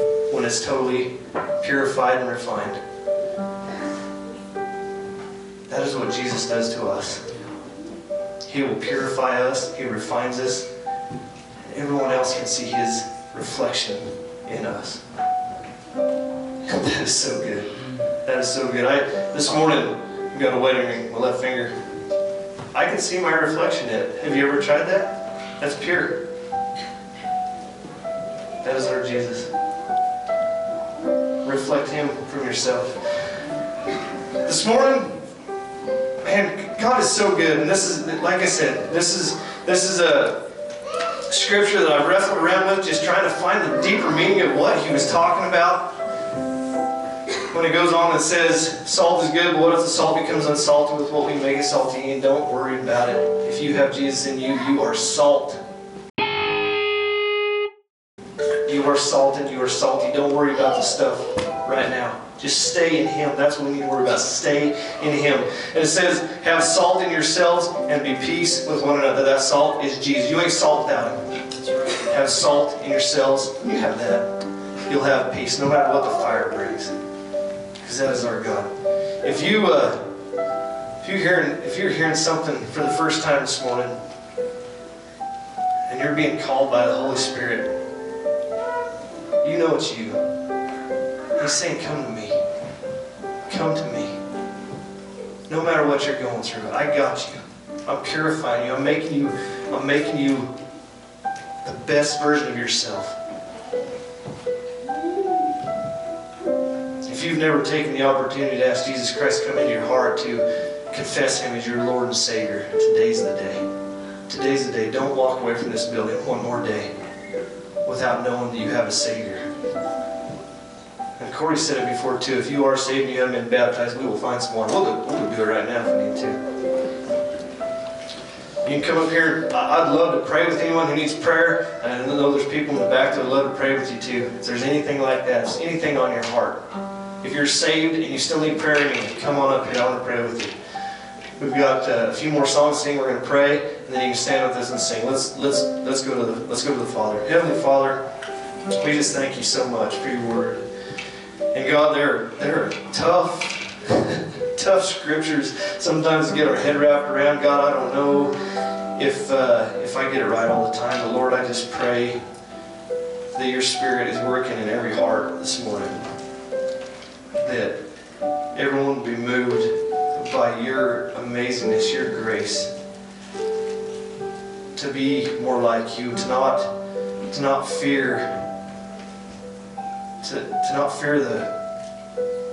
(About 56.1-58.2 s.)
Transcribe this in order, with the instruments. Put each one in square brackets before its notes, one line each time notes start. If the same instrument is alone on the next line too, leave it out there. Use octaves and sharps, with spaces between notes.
[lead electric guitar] G#4 A5